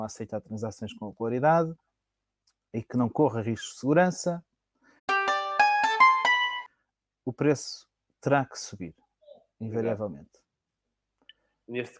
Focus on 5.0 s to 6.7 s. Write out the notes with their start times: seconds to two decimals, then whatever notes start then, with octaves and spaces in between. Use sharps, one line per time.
5.09 G4
5.28 D5
5.59 G#5
5.84 A4
6.00 C6
6.25 B5